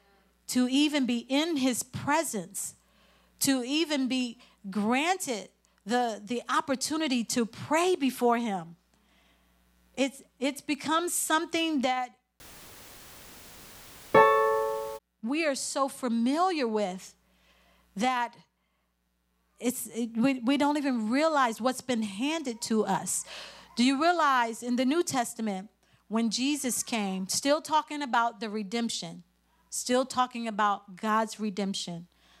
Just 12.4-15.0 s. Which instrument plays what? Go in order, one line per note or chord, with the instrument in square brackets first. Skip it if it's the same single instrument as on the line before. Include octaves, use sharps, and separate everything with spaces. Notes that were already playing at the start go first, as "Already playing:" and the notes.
[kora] A4 [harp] C#5 A5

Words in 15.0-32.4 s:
we are so familiar with that it's, it, we, we don't even realize what's been handed to us. Do you realize in the New Testament, when Jesus came, still talking about the redemption, still talking about God's redemption